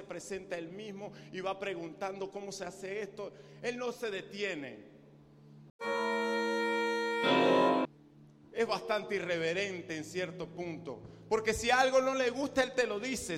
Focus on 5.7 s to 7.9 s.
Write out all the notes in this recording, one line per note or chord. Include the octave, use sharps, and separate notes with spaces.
A2 A#4 C#5
F#2 C#3 E3 F3 C4 D#4 F5 B5